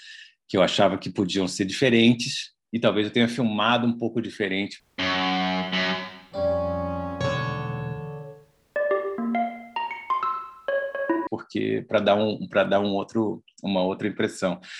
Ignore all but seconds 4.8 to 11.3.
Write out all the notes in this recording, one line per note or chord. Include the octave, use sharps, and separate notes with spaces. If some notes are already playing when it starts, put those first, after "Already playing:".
F#2
F#2
F2 G3 C#4 D5
E1 D#2 D3 C#5
D5
G4
A#3
F5
A#5
C#7
C6
E6
C#5
C#5
E4